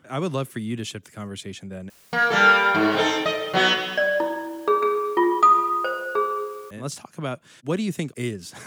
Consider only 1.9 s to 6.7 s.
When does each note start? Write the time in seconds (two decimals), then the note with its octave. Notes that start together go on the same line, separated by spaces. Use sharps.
2.13 A#3
2.30 G3 A#3 A4
2.75 G#2
2.94 C4 D#4 A4
3.26 D#5
3.54 F#3 B3 F#4
3.97 D5
4.20 E4
4.68 G#4
4.83 G#4
5.17 F4
5.43 D#6
5.84 C5
6.15 G#4